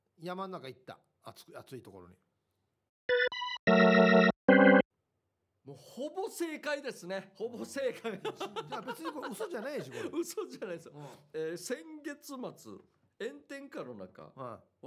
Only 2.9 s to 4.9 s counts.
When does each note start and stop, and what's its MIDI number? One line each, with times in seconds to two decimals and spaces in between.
3.09 3.27 71
3.09 3.27 93
3.32 3.56 83
3.67 4.30 54
3.67 4.30 57
3.67 4.30 70
3.67 4.30 76
3.67 4.30 88
3.67 4.30 94
4.48 4.80 55
4.48 4.80 60
4.48 4.80 61
4.48 4.80 71
4.48 4.80 72